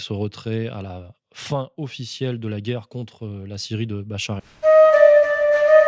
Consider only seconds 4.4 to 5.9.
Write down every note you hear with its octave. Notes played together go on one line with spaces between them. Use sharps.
D#5
D5
D5
D5
D#5